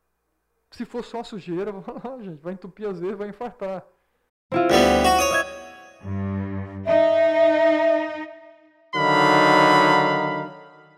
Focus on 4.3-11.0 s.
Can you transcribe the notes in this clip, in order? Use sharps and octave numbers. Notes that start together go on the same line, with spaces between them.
C4 E4 F4
D2 G3 B3 F#6
F#4
C#5 D#6
D#5 E5 G#6
G2
D#4 E5
D3 D#3 F#3 D#4 F5 B5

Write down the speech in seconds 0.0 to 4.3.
Se for só sujeira, gente, vai entupir às vezes, vai infartar.